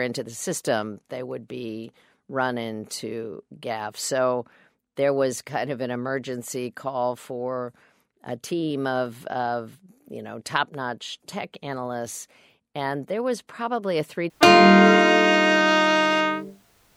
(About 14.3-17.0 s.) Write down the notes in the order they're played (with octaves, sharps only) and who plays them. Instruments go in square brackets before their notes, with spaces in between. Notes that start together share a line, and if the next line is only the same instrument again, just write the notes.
[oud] D3 G3 A#3 [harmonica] D#4 [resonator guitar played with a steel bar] F4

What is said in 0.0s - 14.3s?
into the system, they would be run into gaffes. So there was kind of an emergency call for a team of, of you know, top notch tech analysts. And there was probably a three